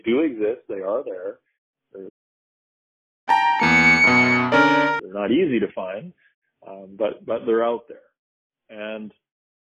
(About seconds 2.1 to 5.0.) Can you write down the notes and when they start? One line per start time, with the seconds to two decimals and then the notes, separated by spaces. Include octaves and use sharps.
3.29 G5 A5 A#5
3.61 E2 A#3 C#7
4.04 F#2 B2
4.52 D3 C#4 A#4 D5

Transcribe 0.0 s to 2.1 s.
do exist. They are there. They're,